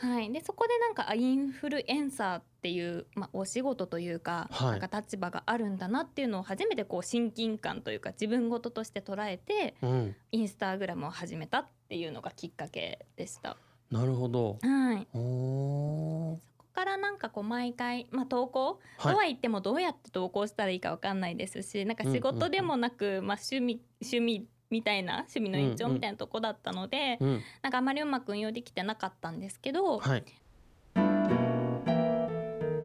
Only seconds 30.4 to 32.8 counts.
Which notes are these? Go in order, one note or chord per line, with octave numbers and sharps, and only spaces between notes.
G3 A3 B3 D4 E4 F4
B2 A#3 C#4 E4 F#4 G4
E3 A#3 E5 G5
A4
D#3